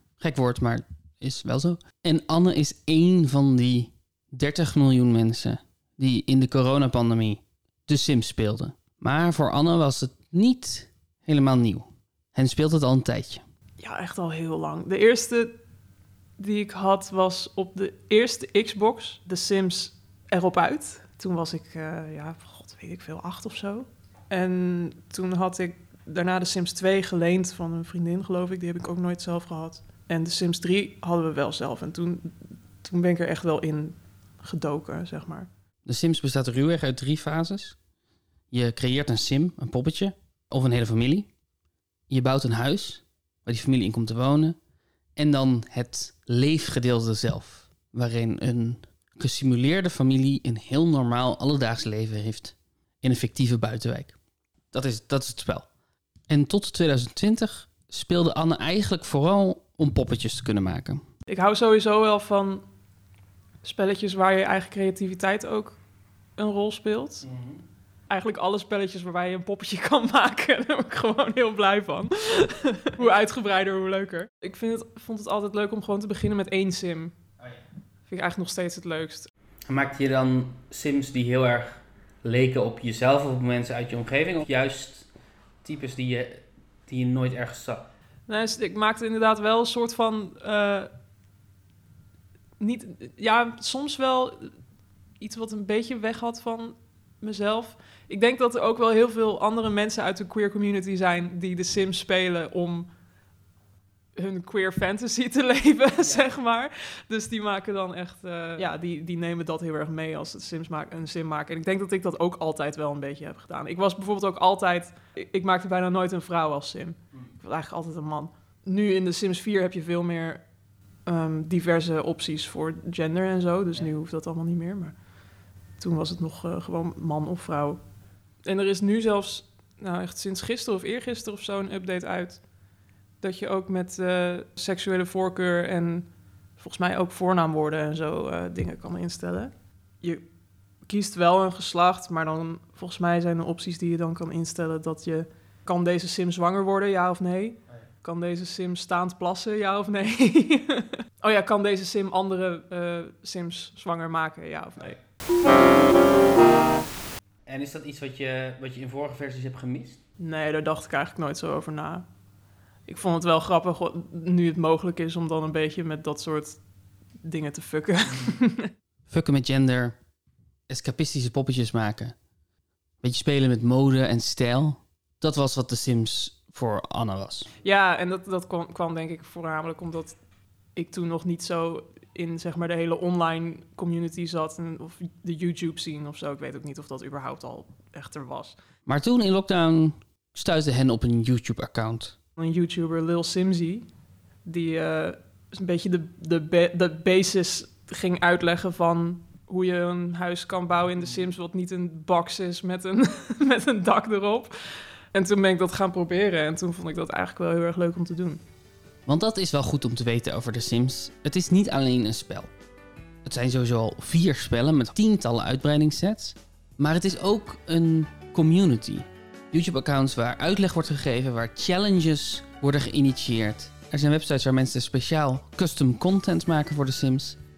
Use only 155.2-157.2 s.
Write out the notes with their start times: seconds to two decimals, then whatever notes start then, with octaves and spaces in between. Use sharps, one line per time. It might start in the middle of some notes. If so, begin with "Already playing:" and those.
155.29 F4
155.43 F2 C3 G3 C#4 D#4
155.59 F4
155.75 D#4
155.90 F2 C3 G3 C#4 F4
156.13 G4
156.36 C3 D#3 A#3 D#4 F4